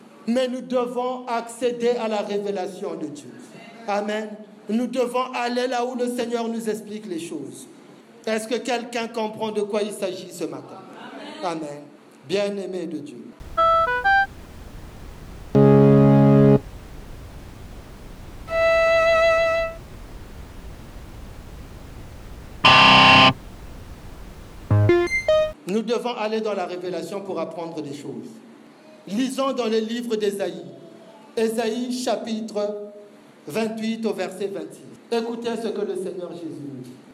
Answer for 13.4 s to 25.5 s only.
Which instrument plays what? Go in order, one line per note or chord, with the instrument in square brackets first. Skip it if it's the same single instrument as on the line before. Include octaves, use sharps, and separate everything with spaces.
[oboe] E5
B4
G5
[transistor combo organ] C#3 G#3
[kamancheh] E5
[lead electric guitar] G2 C3
[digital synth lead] G#2
F4
C7
D#5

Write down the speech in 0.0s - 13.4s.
Mais nous devons accéder à la révélation de Dieu. Amen. Nous devons aller là où le Seigneur nous explique les choses. Est-ce que quelqu'un comprend de quoi il s'agit ce matin? Amen bien-aimés de Dieu.